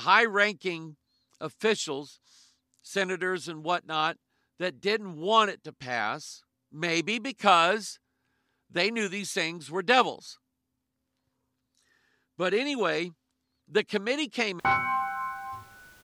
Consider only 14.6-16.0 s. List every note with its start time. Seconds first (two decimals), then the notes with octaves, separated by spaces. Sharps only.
14.65 G5 C6 E6 F#6 C#7